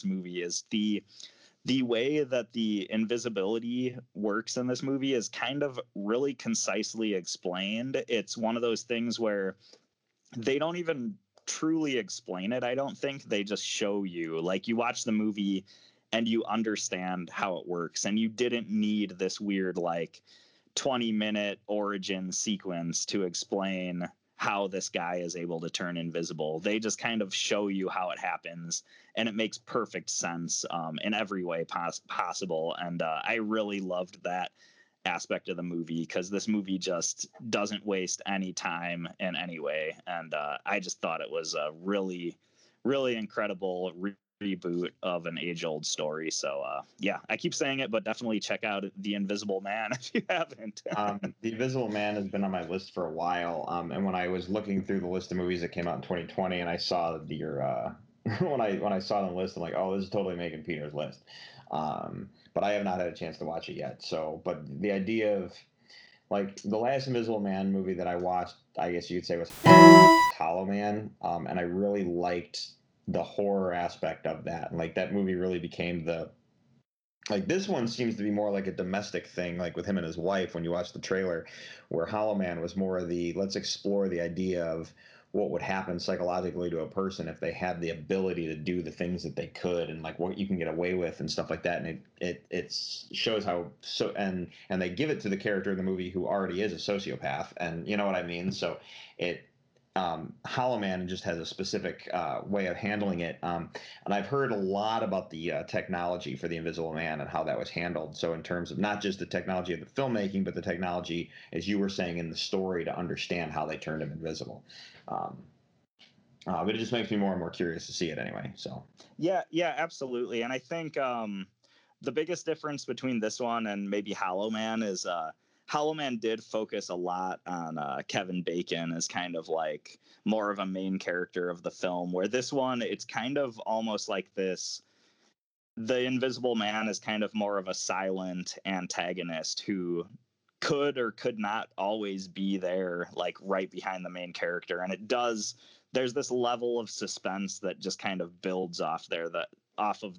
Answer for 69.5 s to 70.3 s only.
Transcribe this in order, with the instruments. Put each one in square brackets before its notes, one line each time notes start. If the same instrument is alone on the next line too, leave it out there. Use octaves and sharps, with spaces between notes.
[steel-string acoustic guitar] E3 F#3 [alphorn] E4 [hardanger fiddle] B5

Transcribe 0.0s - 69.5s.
movie is the the way that the invisibility works in this movie is kind of really concisely explained. It's one of those things where they don't even truly explain it. I don't think they just show you. Like you watch the movie and you understand how it works, and you didn't need this weird like 20 minute origin sequence to explain how this guy is able to turn invisible. They just kind of show you how it happens, and it makes perfect sense um, in every way pos- possible. And uh, I really loved that aspect of the movie because this movie just doesn't waste any time in any way. And uh, I just thought it was a really, really incredible re- reboot of an age old story. So, uh, yeah, I keep saying it, but definitely check out The Invisible Man if you haven't. um, the Invisible Man has been on my list for a while. Um, and when I was looking through the list of movies that came out in 2020 and I saw your, uh, when I when I saw the list, I'm like, oh, this is totally making Peter's list. Um, but I have not had a chance to watch it yet. So, but the idea of like the last Invisible Man movie that I watched, I guess you could say was